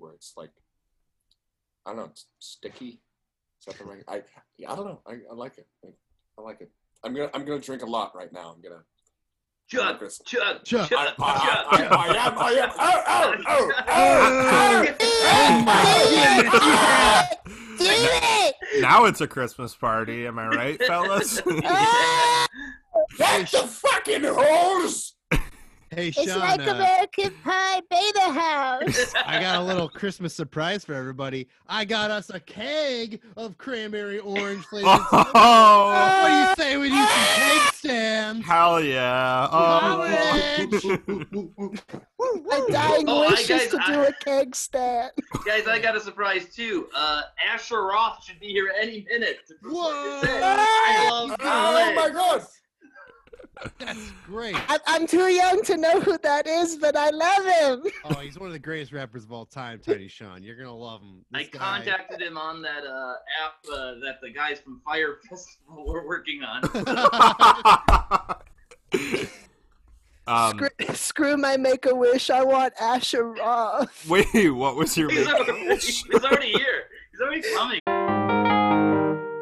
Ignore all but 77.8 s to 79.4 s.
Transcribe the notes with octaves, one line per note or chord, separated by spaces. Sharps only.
G3 F4
G#2 G4
G#2 A#4
A#4
G#2 G#4
D#3 A#4
G3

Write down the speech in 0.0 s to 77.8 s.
where it's like I don't know, it's sticky. Is that the right? I yeah, I don't know. I, I like it. I, I like it. I'm gonna I'm gonna drink a lot right now. I'm gonna. Chug, Chris. chug, Chug. chug, I, chug. I, I, I am. I am. Oh, oh, oh, oh, oh, Damn now it's a Christmas party. Am I right, fellas? Ah! What the fucking holes? Hey It's Sean, like uh, American Pie Beta House. I got a little Christmas surprise for everybody. I got us a keg of cranberry orange flavored. soda. oh, What do you say we do some keg stands? hell yeah! Oh. A dying Oh, I- wish is guys, to I- do a keg stand. Guys, I got a surprise too. Uh, Asher Roth should be here any minute. to Whoa! I love Oh my college. God! That's great. I, I'm too young to know who that is, but I love him. Oh, he's one of the greatest rappers of all time, Tiny Sean. You're gonna love him. I guy- contacted him on that uh, app uh, that the guys from Fyre Festival were working on. um, screw, screw my make a wish. I want Asher Roth. wait, what was your he's, already, he's already here. He's already coming.